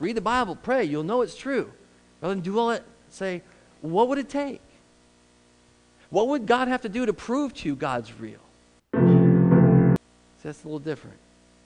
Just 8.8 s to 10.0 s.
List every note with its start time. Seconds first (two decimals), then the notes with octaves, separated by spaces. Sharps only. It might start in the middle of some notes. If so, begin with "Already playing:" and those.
8.93 C#2 C3 F3 A3
9.51 C#2 C3 F3 A3